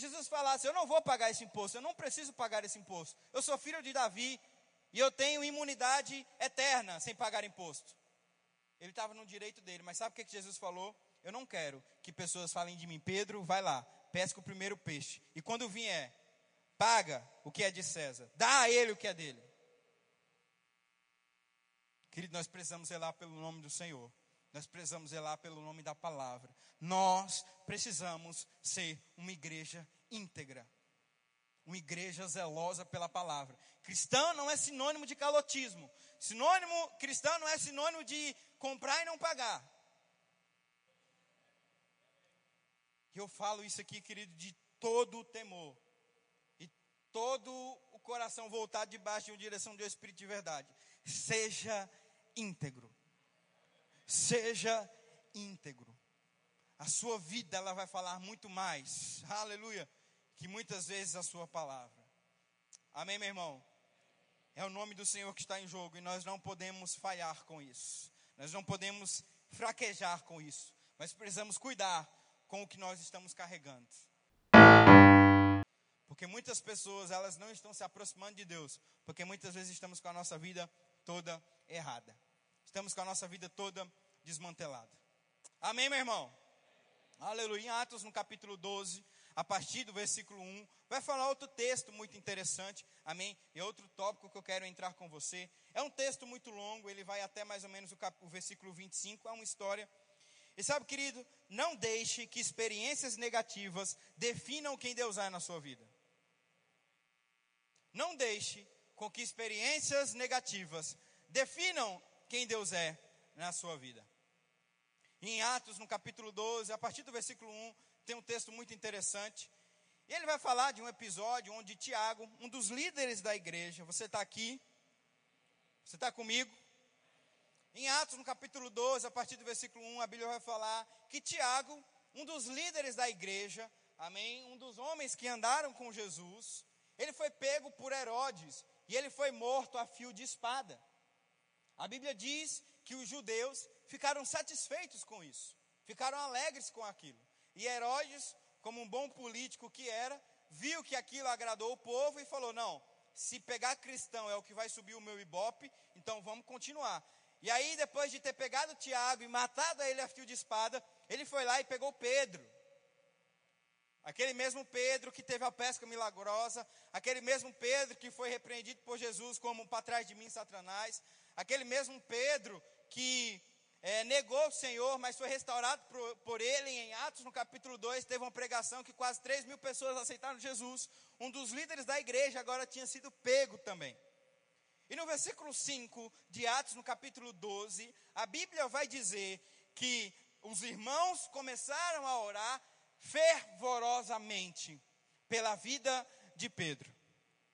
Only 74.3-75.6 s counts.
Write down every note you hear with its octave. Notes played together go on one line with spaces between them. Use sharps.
A1
G2